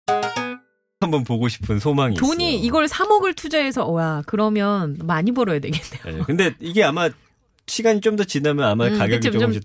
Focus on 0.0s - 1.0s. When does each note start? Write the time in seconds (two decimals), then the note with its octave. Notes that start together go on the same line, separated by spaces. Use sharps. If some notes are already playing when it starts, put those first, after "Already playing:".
0.08 G#3 F#5
0.23 A#4 F#5
0.36 B3 G#5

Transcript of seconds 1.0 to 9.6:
한번 보고 싶은 소망이 돈이 있어요. 이걸 3억을 투자해서, 와, 그러면 많이 벌어야 되겠네요. 네, 근데 이게 아마 시간이 좀더 지나면 아마 음, 가격이 그쵸, 조금씩